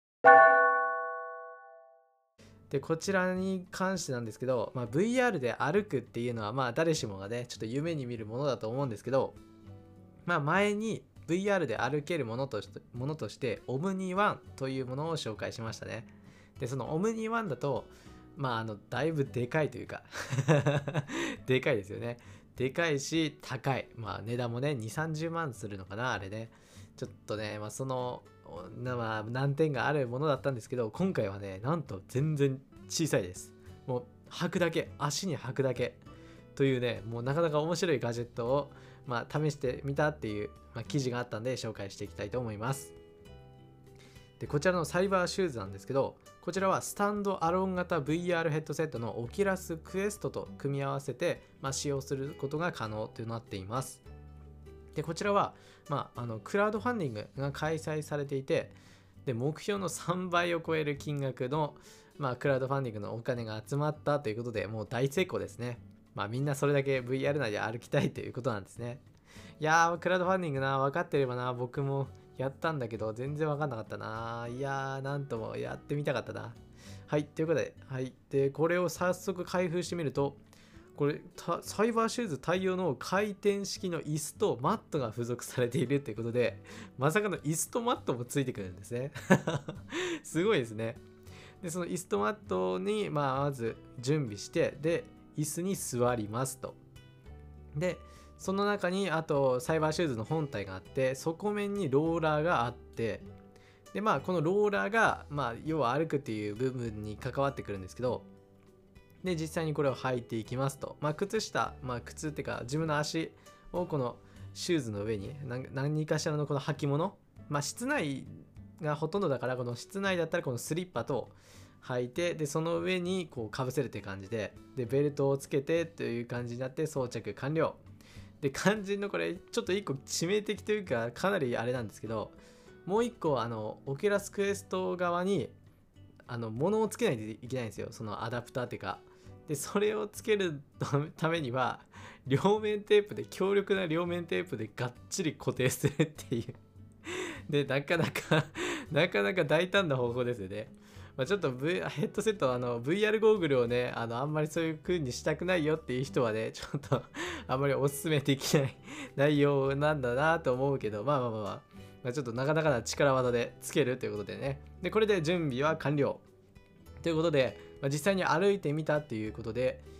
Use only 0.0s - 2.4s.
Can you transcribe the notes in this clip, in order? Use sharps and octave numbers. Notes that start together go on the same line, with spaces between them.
B4 E5 G5 C#6 F#6 A6